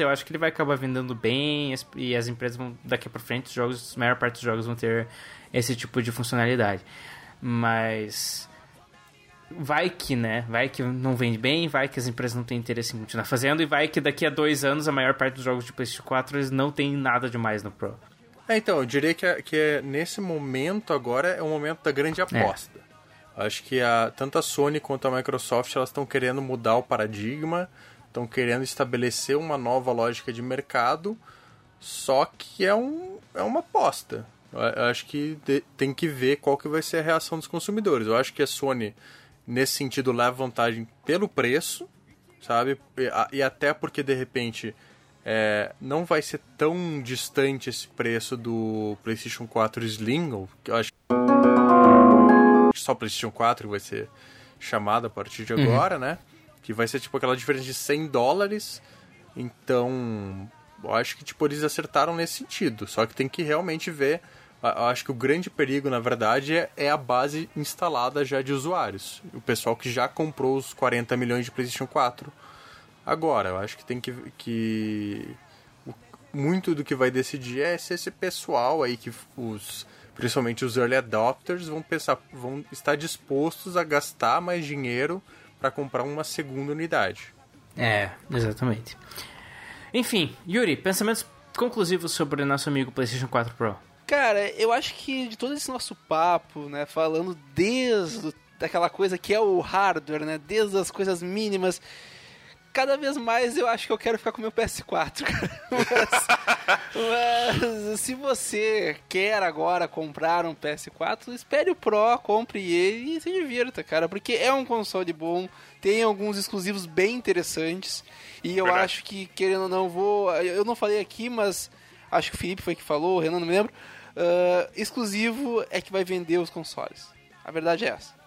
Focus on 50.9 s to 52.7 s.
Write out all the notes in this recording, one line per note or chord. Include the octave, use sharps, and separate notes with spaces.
B2
C#4
B2
B3
F4
A2
G#3
G#5
D6